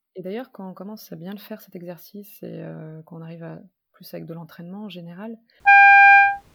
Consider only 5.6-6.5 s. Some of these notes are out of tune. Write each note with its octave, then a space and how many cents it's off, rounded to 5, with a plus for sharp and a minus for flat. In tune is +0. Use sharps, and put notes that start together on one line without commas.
G5 +30